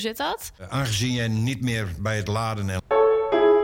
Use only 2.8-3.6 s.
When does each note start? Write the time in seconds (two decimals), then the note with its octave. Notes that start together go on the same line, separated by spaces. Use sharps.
2.91 A4 C#5
3.32 E4 G#4